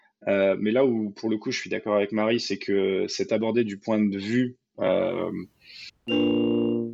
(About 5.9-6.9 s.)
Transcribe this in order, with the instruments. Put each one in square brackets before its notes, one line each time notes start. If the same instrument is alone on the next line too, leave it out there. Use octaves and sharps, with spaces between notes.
[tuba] A#2 [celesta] D4 B4 F7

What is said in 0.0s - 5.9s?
euh, mais là où pour le coup je suis d'accord avec Marie, c'est que c'est abordé du point de vue euh,